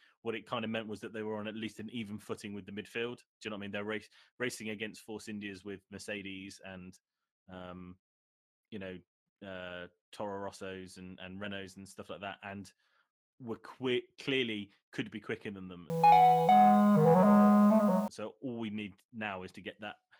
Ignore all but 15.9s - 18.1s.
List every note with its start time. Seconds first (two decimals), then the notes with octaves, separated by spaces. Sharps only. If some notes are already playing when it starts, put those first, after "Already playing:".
Already playing: E3
16.04 G#5
16.12 F#5
16.49 G#3 F#5
16.96 D#3
17.06 E3
17.15 F#3
17.24 G#3
17.71 A3
17.80 G#3
17.89 F#3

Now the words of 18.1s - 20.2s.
So all we need now is to get that